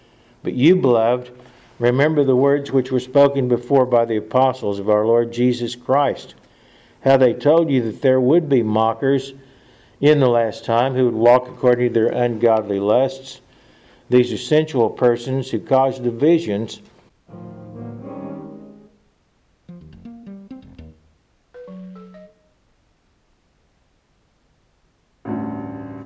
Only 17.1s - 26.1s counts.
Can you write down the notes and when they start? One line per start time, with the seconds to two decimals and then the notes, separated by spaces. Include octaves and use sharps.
17.28 D2 A2 D#3 F3
17.74 A2 D3 E3 F#3 A#3
18.03 D#3 G3 G#3 C4 C#4
18.36 G#3
19.69 F3
19.81 D#2
19.93 F1
20.05 A#3
20.26 G3
20.51 C4
20.62 E1
20.78 D#2
21.54 B4
21.68 F#3
21.96 A4
22.14 D#5
25.25 A1 D2 G2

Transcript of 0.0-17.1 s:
But you, beloved, remember the words which were spoken before by the apostles of our Lord Jesus Christ, how they told you that there would be mockers in the last time who would walk according to their ungodly lusts. These are sensual persons who cause divisions,